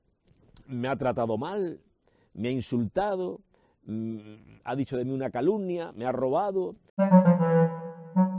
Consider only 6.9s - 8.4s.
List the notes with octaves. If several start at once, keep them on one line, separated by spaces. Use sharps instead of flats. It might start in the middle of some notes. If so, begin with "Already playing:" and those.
G3
F#3
F3
E3
F#3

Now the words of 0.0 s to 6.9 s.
me ha tratado mal, me ha insultado, mm, ha dicho de mí una calumnia, me ha robado,